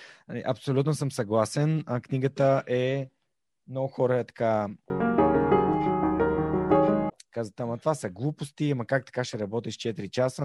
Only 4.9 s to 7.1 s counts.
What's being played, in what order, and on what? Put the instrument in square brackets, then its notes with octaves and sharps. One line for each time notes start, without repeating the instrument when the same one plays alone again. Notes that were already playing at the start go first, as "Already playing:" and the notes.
Already playing: [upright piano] C#3 F#3 A#4
A#3
D#2 G#4 C#5
C#3 A#4
F#3 G#4
D#3
F#3
D#2
D#2 A#4
D#3
F#3
D#3 G#4 C#5
G#3